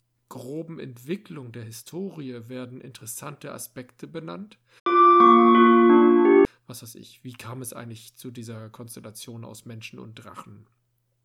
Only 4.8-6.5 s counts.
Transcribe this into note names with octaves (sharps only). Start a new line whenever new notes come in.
F4 D6
A#3 C#6
F4
D4
G4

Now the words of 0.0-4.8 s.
groben Entwicklung der Historie werden interessante Aspekte benannt.